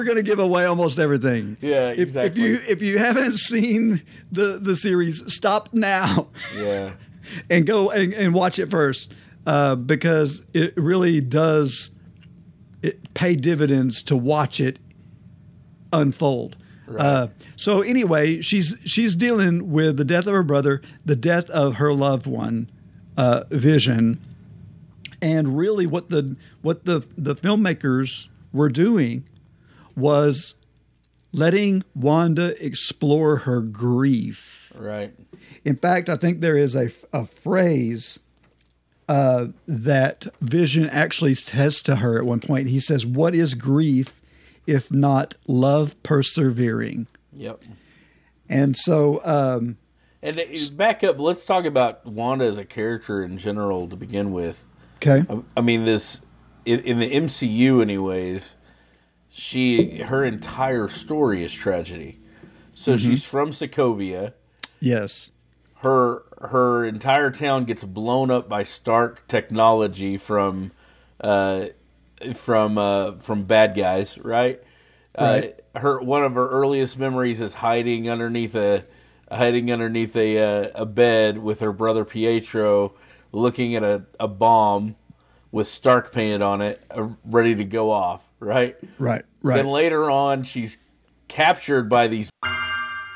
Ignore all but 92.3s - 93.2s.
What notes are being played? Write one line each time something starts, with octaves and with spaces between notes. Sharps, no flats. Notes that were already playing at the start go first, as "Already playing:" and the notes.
D6 F6 G6 C7 F7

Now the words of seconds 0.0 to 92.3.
going to give away almost everything. Yeah, If, exactly. if you if you haven't seen the the series, stop now yeah. and go and, and watch it first uh, because it really does it pay dividends to watch it unfold. Uh, so anyway, she's she's dealing with the death of her brother, the death of her loved one, uh, Vision, and really what the what the the filmmakers were doing was letting Wanda explore her grief. Right. In fact, I think there is a, a phrase uh, that Vision actually says to her at one point. He says, What is grief if not love persevering? Yep. And so, um, And back up. Let's talk about Wanda as a character in general to begin with. okay. I, I mean, this in, in the MCU, anyways. She her entire story is tragedy. So Mhm. she's from Sokovia. Yes. her her entire town gets blown up by Stark technology from uh, from uh, from bad guys, right? Right. Uh, her one of her earliest memories is hiding underneath a hiding underneath a uh, a bed with her brother Pietro, looking at a, a bomb with Stark painted on it, uh, ready to go off, right? Right. Right. Then later on, she's captured by these